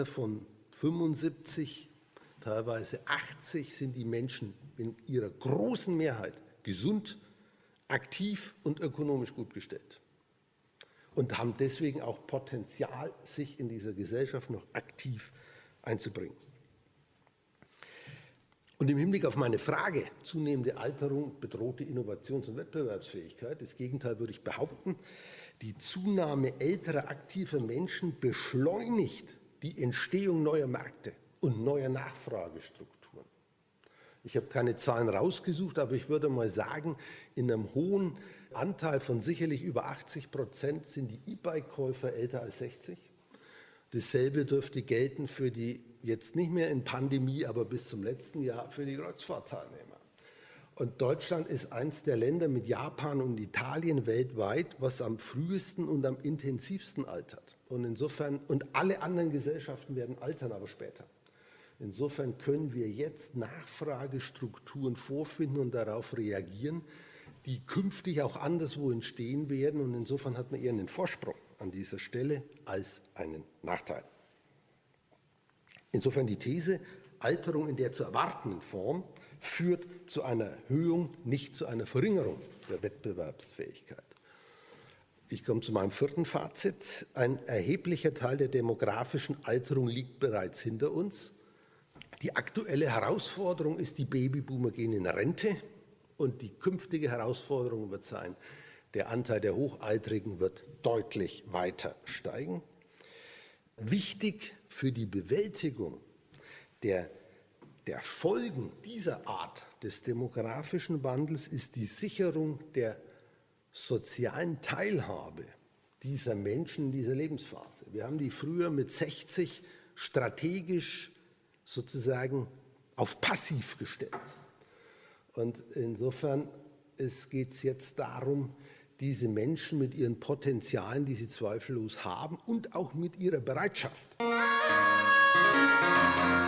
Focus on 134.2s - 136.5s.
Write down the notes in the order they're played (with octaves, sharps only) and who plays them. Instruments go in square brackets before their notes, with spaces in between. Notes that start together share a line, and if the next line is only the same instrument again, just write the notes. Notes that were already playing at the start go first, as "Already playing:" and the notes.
Already playing: [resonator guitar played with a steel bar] A#3
[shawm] A#4
C#5
D#5
[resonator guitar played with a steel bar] G#2 [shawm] C#5
[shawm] C#5
[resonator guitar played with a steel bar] F3
G#3
[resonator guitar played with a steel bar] C#4 [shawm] A#4
[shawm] A#4
[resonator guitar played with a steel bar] F3 [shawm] C#5
[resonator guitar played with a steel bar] F2
[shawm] C#5
[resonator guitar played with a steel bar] F2
[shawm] A#4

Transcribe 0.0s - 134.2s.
von 75, teilweise 80 sind die Menschen in ihrer großen Mehrheit gesund, aktiv und ökonomisch gut gestellt. Und haben deswegen auch Potenzial, sich in dieser Gesellschaft noch aktiv einzubringen. Und im Hinblick auf meine Frage, zunehmende Alterung bedroht die Innovations- und Wettbewerbsfähigkeit, das Gegenteil würde ich behaupten, die Zunahme älterer aktiver Menschen beschleunigt die Entstehung neuer Märkte und neuer Nachfragestrukturen. Ich habe keine Zahlen rausgesucht, aber ich würde mal sagen, in einem hohen Anteil von sicherlich über 80 Prozent sind die E-Bike-Käufer älter als 60. Dasselbe dürfte gelten für die jetzt nicht mehr in Pandemie, aber bis zum letzten Jahr für die Kreuzfahrtteilnehmer. Und Deutschland ist eines der Länder mit Japan und Italien weltweit, was am frühesten und am intensivsten altert. Und insofern, und alle anderen Gesellschaften werden altern, aber später. Insofern können wir jetzt Nachfragestrukturen vorfinden und darauf reagieren, die künftig auch anderswo entstehen werden. Und insofern hat man eher einen Vorsprung an dieser Stelle als einen Nachteil. Insofern die These, Alterung in der zu erwartenden Form führt zu einer Erhöhung, nicht zu einer Verringerung der Wettbewerbsfähigkeit. Ich komme zu meinem vierten Fazit. Ein erheblicher Teil der demografischen Alterung liegt bereits hinter uns. Die aktuelle Herausforderung ist, die Babyboomer gehen in Rente und die künftige Herausforderung wird sein, der Anteil der Hochaltrigen wird deutlich weiter steigen. Wichtig für die Bewältigung der der Folgen dieser Art des demografischen Wandels ist die Sicherung der sozialen Teilhabe dieser Menschen in dieser Lebensphase. Wir haben die früher mit 60 strategisch sozusagen auf passiv gestellt. Und insofern geht es jetzt darum, diese Menschen mit ihren Potenzialen, die sie zweifellos haben und auch mit ihrer Bereitschaft,